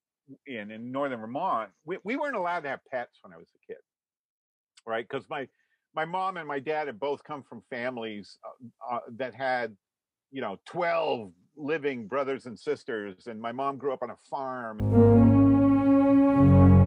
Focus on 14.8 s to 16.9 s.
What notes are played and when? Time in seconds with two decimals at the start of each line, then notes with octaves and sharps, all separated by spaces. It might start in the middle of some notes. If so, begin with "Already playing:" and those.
Already playing: G#1 G#2
14.93 A#3
15.21 C#4
16.33 F#1 F#2 C#3